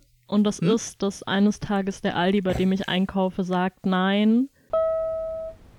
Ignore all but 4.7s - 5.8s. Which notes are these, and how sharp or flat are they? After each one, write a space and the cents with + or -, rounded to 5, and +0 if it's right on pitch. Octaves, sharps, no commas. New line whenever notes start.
E5 -35